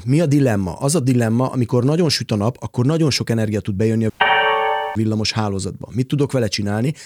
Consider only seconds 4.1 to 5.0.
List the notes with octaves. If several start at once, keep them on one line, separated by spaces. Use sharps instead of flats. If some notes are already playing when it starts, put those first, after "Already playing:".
A4 C#5 D5 G5 A#5